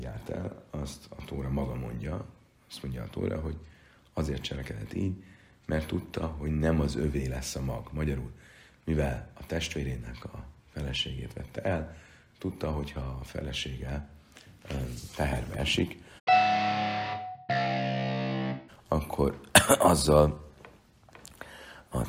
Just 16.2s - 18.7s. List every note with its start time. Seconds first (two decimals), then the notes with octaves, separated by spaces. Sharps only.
16.28 G#2 E5 F#5
17.50 C2 F5